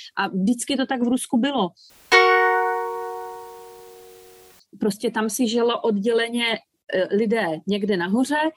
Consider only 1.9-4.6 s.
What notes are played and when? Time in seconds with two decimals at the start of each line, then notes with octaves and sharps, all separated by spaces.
2.12 F#4 A#4 F#5 C#6